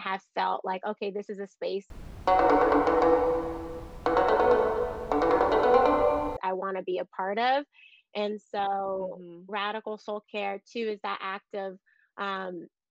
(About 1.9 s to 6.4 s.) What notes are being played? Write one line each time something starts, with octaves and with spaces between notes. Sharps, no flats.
F#3
E3
D3
E3
D3
E3
E3
E3
F#3
A3
B3
A3
D3
E3
F#3
G3
A3
B3
C4
D4